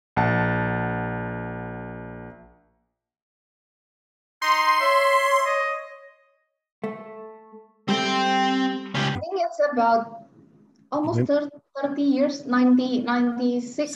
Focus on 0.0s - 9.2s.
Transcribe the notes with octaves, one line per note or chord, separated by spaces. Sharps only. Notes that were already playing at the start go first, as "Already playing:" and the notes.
A#1 F#5 A5
D#4 C6
C#5 E5
D#5
A3
G3 A3 C4 G5
C#2 C#4 G4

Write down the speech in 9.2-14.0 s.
think it's about almost 30, 30 years 90 96